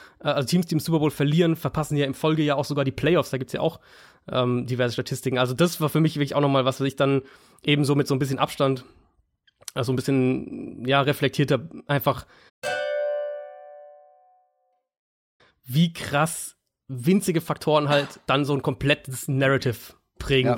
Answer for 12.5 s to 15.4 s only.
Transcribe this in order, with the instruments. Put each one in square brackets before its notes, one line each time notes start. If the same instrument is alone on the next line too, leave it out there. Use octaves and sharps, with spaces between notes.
[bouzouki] C5 D5 F#5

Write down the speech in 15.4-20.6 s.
wie krass winzige Faktoren halt dann so ein komplettes Narrative prägen, Ja.